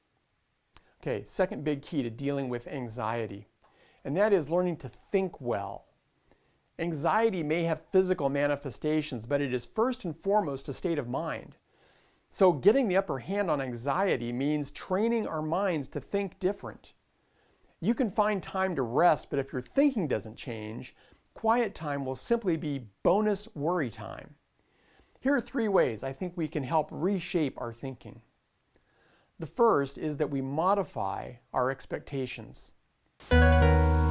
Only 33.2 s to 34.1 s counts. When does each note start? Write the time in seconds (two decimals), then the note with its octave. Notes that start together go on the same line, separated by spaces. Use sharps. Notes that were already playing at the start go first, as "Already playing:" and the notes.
33.31 D#2 B3 B4
33.42 C#5
33.52 B4
33.61 D#3 A#4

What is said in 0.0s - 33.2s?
Okay, second big key to dealing with anxiety, and that is learning to think well. Anxiety may have physical manifestations, but it is first and foremost a state of mind. So, getting the upper hand on anxiety means training our minds to think different. You can find time to rest, but if your thinking doesn't change, quiet time will simply be bonus worry time. Here are three ways I think we can help reshape our thinking. The first is that we modify our expectations.